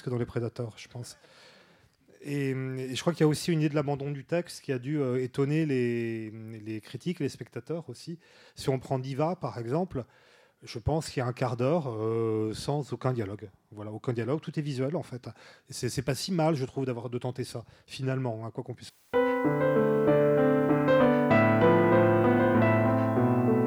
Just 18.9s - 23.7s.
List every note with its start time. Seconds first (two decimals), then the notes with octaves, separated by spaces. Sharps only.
19.13 C4 B4
19.44 D3
19.61 C5
19.76 A3
20.07 D3 D5
20.37 C4
20.69 D3
20.88 C5
21.00 B3 D5
21.30 A2 E5
21.61 F3 B4
21.92 A2 C5
22.24 B3
22.40 C5
22.54 A2
22.62 E5
22.85 C4
23.16 B2
23.48 A3